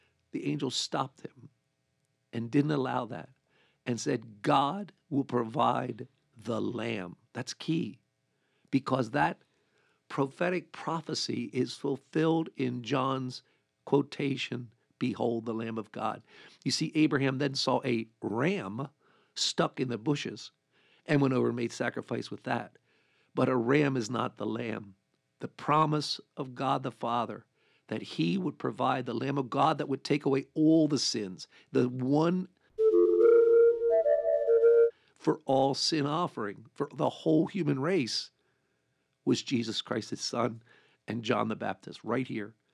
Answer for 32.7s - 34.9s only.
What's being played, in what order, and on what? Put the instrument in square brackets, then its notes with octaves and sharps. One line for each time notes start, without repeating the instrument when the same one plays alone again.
[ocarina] A4
F4
A4
A#4
E5
D5
D5
A#4
A#4